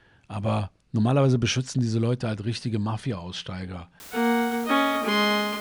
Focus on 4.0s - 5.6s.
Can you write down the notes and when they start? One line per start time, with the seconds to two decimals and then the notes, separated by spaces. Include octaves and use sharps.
4.12 A#3 F#5
4.66 C#4 D#5
5.04 G#3 C6